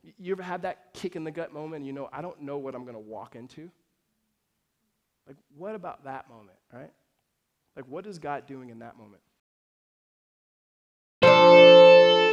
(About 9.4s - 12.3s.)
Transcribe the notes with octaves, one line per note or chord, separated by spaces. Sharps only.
F3 D4 A4 C5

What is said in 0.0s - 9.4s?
you ever had that kick in the gut moment, you know, I don't know what I'm going to walk into? Like, what about that moment, right? Like, what is God doing in that moment?